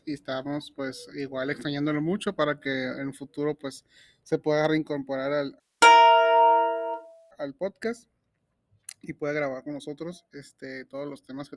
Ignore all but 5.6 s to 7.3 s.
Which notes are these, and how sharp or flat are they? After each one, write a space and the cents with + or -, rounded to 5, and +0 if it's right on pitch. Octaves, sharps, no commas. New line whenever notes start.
E4 +5 A#4 -5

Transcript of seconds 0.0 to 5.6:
y estamos pues igual extrañándolo mucho para que en el futuro pues se pueda reincorporar